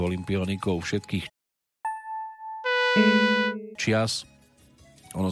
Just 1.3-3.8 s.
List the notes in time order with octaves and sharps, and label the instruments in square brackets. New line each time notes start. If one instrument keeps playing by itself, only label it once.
[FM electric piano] A5
[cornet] B4
[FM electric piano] G#3 A3